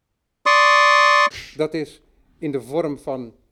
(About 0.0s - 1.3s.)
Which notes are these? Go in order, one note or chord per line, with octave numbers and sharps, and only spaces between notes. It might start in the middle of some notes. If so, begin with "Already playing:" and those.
D5 C6 C#6 D#6